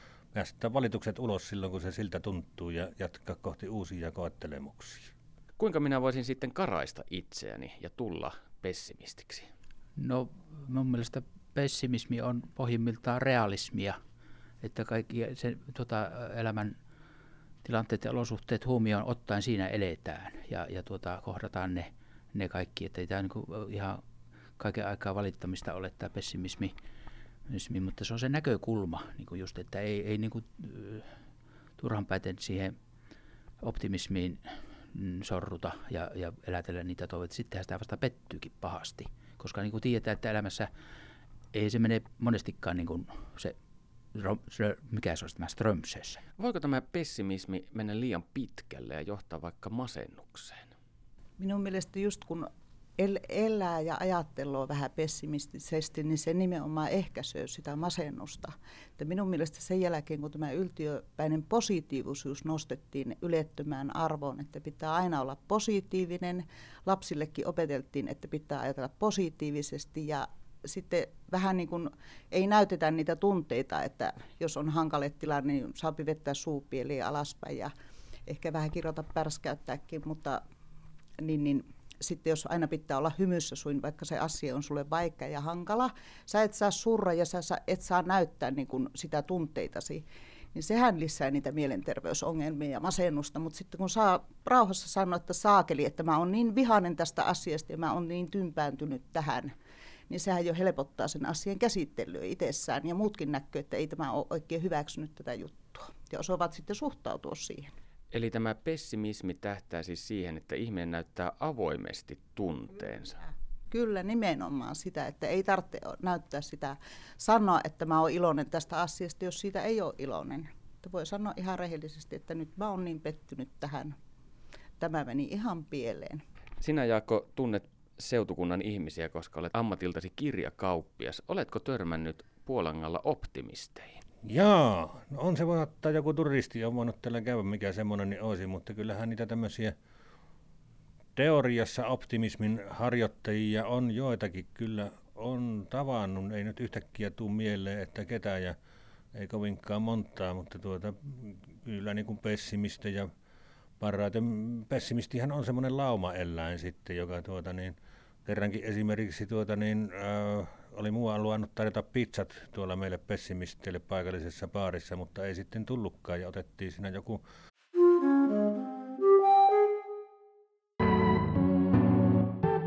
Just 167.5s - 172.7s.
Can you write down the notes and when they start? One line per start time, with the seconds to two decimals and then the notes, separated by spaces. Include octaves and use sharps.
167.75 F4
168.00 C#4
168.28 G#3
168.54 C4
168.99 G4
169.21 G5
169.50 G#4
170.80 G#1 E2 D#3 F#3 A3 B5
171.35 F#2 C#4
171.73 A2 B3 D4
172.43 E3 G4 A4